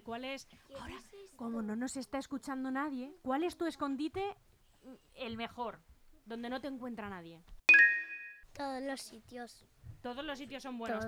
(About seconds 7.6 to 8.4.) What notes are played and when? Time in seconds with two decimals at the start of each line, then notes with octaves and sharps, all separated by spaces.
7.69 D#7
7.74 G#6
7.79 A#6